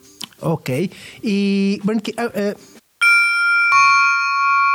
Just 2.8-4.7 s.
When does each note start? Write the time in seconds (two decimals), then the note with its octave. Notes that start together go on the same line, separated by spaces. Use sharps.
3.02 F6 D7
3.72 C#6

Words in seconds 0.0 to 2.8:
Ok. Y bueno, eh,